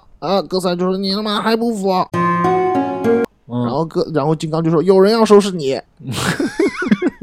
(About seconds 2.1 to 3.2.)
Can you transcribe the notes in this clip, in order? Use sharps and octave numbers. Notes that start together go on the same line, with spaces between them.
F3
F#4
C#4
A#3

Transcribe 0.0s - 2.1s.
啊，哥斯拉就说：“你他妈还不服？”